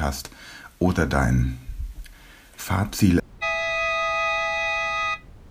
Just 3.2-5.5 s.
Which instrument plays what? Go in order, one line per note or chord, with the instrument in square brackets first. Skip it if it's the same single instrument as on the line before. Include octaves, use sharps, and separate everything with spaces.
[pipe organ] E5 G#5 D#6